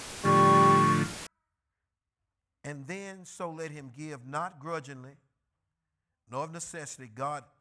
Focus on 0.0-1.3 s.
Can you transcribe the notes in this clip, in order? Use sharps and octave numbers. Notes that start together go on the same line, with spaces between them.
A2 D3 F3 G3 C#6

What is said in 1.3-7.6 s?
And then so let him give, not grudgingly, nor of necessity. God